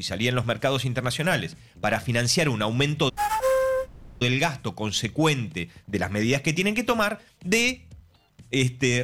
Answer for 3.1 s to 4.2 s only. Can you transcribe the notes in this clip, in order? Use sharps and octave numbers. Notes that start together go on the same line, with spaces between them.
G#5
A5
C5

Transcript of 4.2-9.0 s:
del gasto consecuente de las medidas que tienen que tomar, de este,